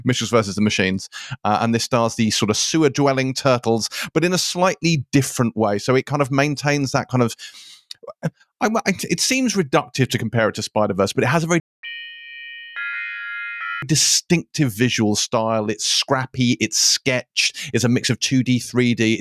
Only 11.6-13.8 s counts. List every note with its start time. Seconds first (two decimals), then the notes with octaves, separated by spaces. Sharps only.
11.83 A#6 D7 D#7 F#7 G7
12.76 F6 G#6 A6 B6 C7 D#7
12.93 F#6 A#6 C7 D#7
13.61 E6 F6 A6 B6 D7 D#7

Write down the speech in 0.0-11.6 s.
Mitchells versus the Machines, uh, and this stars the sort of sewer-dwelling turtles, but in a slightly different way. So it kind of maintains that kind of I, it seems reductive to compare it to Spider Verse, but it has a very